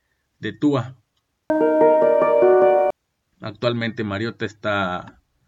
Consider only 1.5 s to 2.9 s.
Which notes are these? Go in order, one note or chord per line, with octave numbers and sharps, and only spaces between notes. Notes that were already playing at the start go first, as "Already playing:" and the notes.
Already playing: D#4
A#4
A#4
D5
D5
F#4
D5